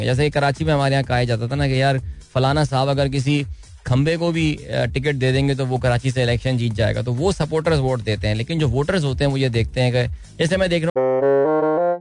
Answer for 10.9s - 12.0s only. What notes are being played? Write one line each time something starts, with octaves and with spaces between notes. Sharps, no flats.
C3
C#3
D#3
D#3
F3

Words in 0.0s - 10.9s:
जैसे कराची में हमारे यहाँ कहा जाता था ना कि, यार, फलाना साहब अगर किसी खंबे को भी टिकट दे देंगे तो वो कराची से इलेक्शन जीत जाएगा। तो वो सपोर्टर्स वोट देते हैं, लेकिन जो वोटर्स होते हैं वो ये देखते हैं कि, जैसे मैं देख रहा